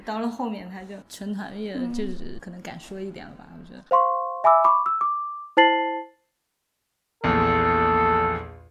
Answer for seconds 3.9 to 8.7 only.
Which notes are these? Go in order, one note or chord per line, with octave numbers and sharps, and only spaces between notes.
C5 F5 C6 C#6
E5 G#5 B5 D6 E6
B5 C#6 D6
E6
D6
E4 C5 A5 A6 C7 F#7
A#1 E2 A4